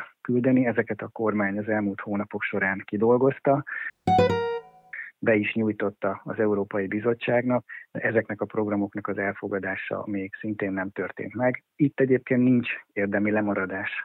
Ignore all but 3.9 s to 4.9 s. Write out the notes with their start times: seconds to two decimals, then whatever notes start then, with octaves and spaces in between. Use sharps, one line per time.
4.07 F#5
4.18 B4
4.29 A#4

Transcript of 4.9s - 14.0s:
be is nyújtotta az Európai Bizottságnak, de ezeknek a programoknak az elfogadása még szintén nem történt meg. Itt egyébként nincs érdemi lemaradás